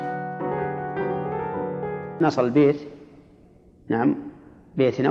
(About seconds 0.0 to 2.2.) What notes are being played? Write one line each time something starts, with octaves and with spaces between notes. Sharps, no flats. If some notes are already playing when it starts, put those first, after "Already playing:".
Already playing: D3 F#3 B3 F#4
D3 F#3 B3 F#4
G#4
G4
F#4
D3 F#3 B3 G4
G4
G#4
A4
A#4
D3 F#3 B3 B4
G#4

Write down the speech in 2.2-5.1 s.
نصل البيت. نعم. بيتنا